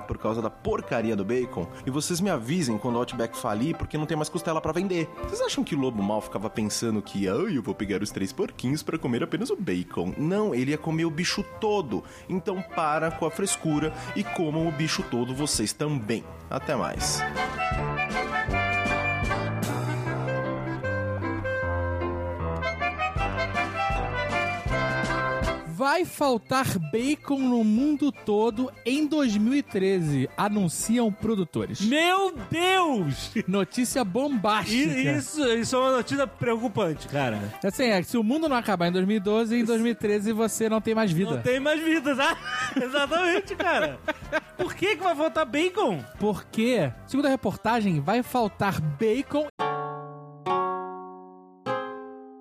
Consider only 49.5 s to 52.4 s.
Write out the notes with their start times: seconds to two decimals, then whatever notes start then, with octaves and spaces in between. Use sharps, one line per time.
49.59 D3 C#4 D4 G5
50.46 F#3 C#4
51.66 C4 G#4 C5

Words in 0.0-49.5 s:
por causa da porcaria do bacon e vocês me avisem quando o Outback falir porque não tem mais costela pra vender. Vocês acham que o lobo mal ficava pensando que, ah, eu vou pegar os três porquinhos pra comer apenas o bacon? Não, ele ia comer o bicho todo. Então, para com a frescura e comam o bicho todo vocês também. Até mais. Vai faltar bacon no mundo todo em 2013, anunciam produtores. Meu Deus! Notícia bombástica. I- Isso, isso é uma notícia preocupante, cara. Assim, é que se o mundo não acabar em 2012, em 2013 você não tem mais vida. Não tem mais vida, tá? Exatamente, cara. Por que, que vai faltar bacon? Porque, segundo a reportagem, vai faltar bacon